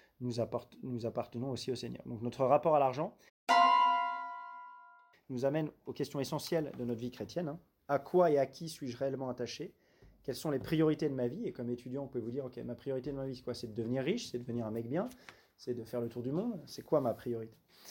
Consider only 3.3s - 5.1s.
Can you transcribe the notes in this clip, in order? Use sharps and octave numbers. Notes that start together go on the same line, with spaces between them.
F5 B5 C6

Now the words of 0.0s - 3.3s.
nous, appart- nous appartenons aussi au Seigneur. Donc notre rapport à l'argent